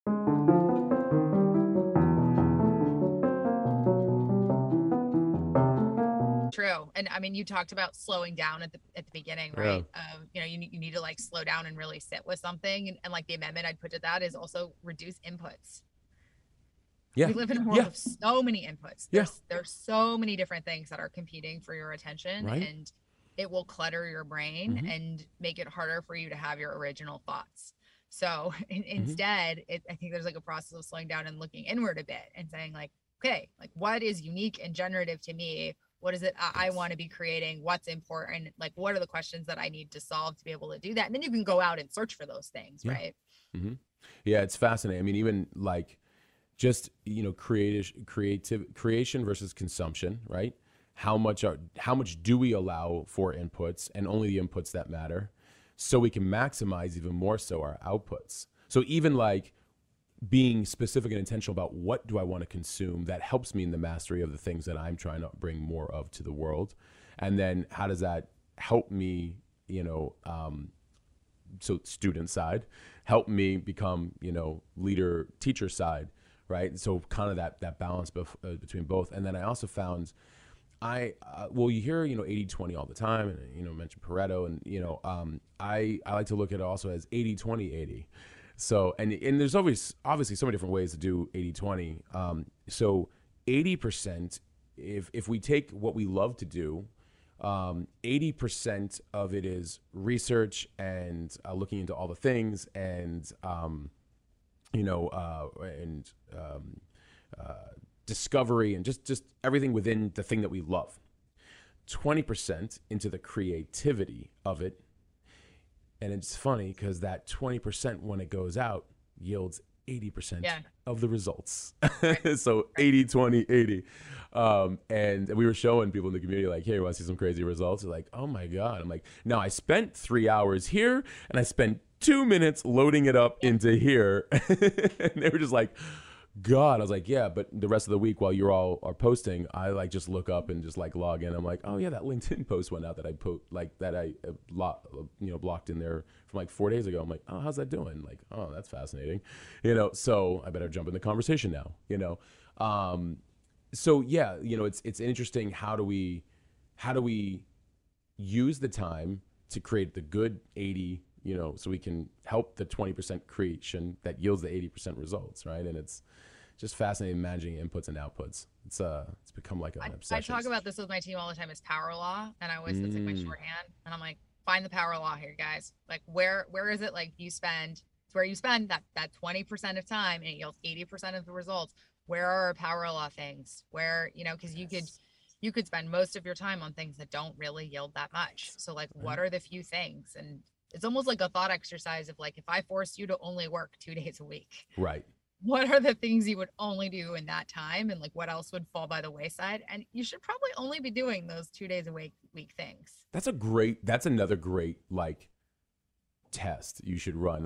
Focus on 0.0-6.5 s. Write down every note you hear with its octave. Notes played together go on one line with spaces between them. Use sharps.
G#3
D3
F3
B3
C4
D#3
G3
E4
F#3
E2
B2
E2
A3
D3
F#3
C4
A#3
B2
F#3
B2
G3
C3
E3
B3
E3
E2
C3
A3
A#3
B2